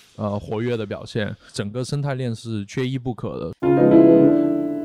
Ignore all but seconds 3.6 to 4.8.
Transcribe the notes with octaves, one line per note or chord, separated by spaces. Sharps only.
C#3 F4
F3 G#3 B3 D#4
C#3 E4
F3 G#3 B3
D3